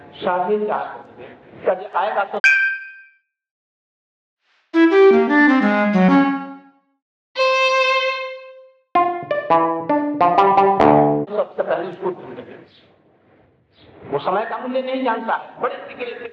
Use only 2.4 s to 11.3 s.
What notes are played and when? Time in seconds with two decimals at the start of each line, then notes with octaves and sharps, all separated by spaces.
2.44 G6 D7 D#7
4.74 E4
4.91 G4
5.12 A#3
5.29 D4
5.49 C4
5.62 G#3
5.93 F#3
6.10 C#4
7.37 C5
8.95 F4
9.31 D5
9.50 E3
9.89 D4
10.21 F3
10.38 G3
10.57 G3
10.80 D2